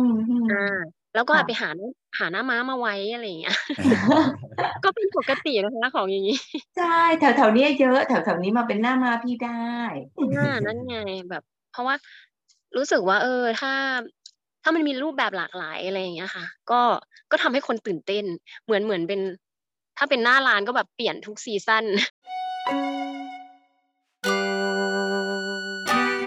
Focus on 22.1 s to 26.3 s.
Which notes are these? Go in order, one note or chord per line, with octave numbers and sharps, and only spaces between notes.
F#5
C#4 C#5 B5
G3 B4 F5 D6 F#6
B3 G4 D5 G#5 D#6